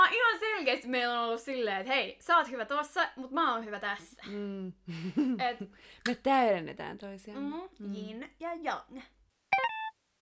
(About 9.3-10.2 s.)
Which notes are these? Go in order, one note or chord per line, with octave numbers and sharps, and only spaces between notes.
G5
C5
A#5
A5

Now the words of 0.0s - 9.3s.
on ihan selkeästi meillä on ollut silleen, että hei, sä oot hyvä tossa, mut mä oon hyvä tässä. mm. Et Me täydennetään toisiaan. mm, yin ja yang.